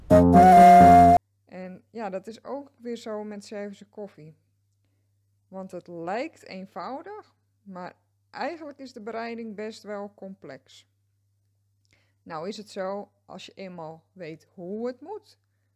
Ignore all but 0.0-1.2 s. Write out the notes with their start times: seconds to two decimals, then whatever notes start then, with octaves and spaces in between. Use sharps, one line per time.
0.11 F2 D#5
0.34 F#3 F5
0.43 F#5
0.52 F#3 F5
0.80 F2